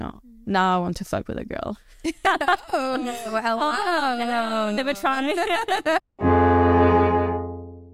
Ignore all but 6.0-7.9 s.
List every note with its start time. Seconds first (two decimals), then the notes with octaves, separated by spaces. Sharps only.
6.20 F2 G#3